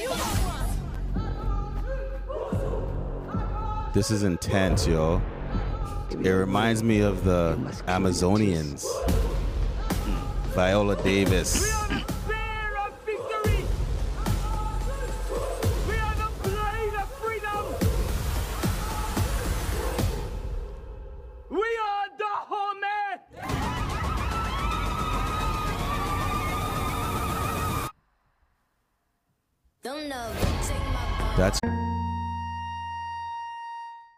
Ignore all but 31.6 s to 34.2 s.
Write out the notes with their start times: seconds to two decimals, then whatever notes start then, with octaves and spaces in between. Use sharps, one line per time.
31.63 F2 A#3 A#5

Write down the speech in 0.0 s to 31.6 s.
you This is intense, yo. It reminds me of the Amazonians. Viola Davis. Spear of victory! We are the blade of freedom! We are the homie! That's